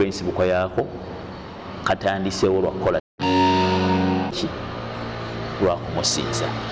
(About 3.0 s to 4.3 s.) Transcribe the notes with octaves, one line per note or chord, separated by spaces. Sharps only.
C#2 F#2 A#5